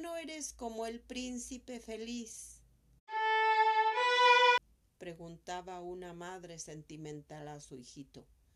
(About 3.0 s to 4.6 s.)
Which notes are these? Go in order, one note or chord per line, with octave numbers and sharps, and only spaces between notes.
A4
B4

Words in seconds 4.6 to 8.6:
preguntaba una madre sentimental a su hijito,